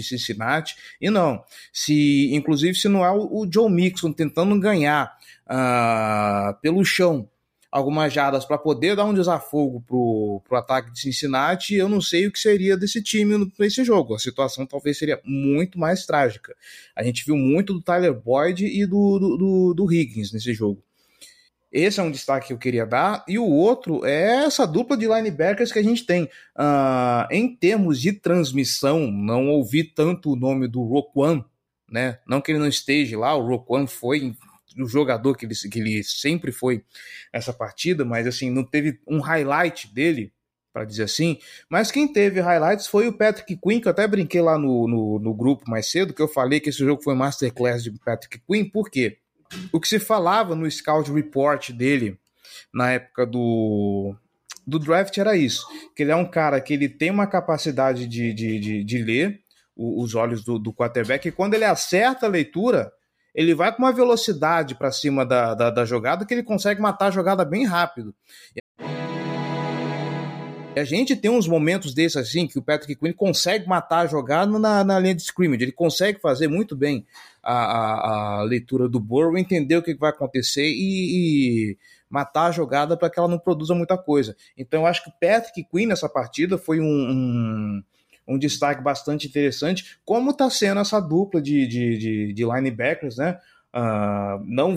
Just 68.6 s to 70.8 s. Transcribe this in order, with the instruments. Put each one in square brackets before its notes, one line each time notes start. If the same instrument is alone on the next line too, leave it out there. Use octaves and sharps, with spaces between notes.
[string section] D3 D#3 F#3 B3 E4 G#4